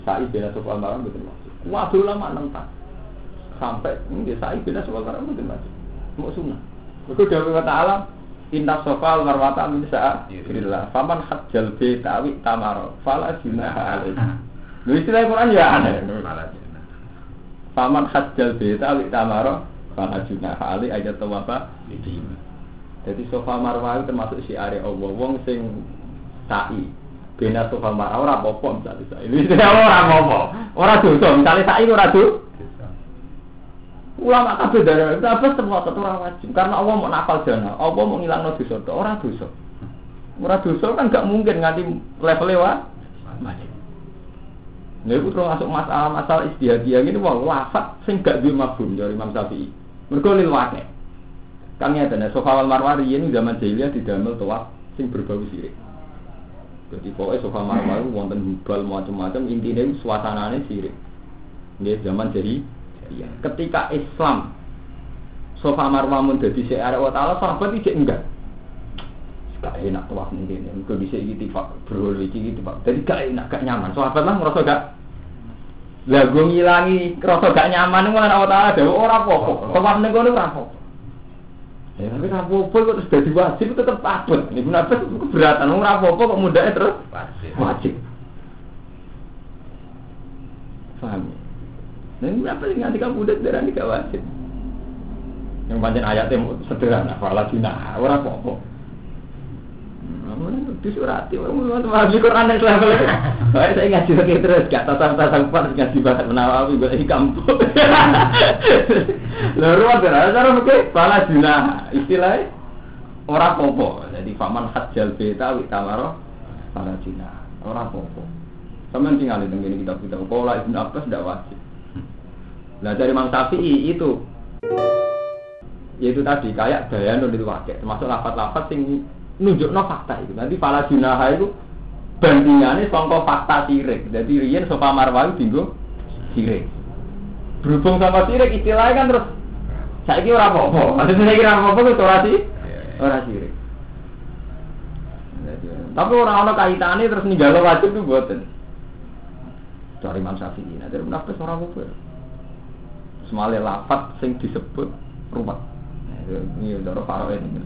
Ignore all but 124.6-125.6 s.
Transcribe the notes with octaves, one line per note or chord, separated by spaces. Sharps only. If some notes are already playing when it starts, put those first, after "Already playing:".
A#4
F#4
D5